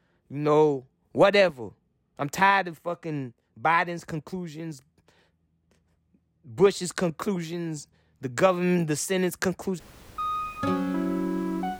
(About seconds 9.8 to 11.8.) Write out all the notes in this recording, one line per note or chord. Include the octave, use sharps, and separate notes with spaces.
D#6
F#3 C#4
E4
F#5